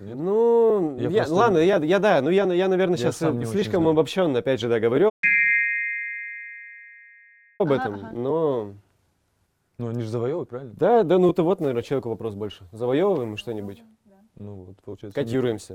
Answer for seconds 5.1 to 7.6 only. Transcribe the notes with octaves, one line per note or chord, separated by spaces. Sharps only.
G#6 A#6 C7 D7 D#7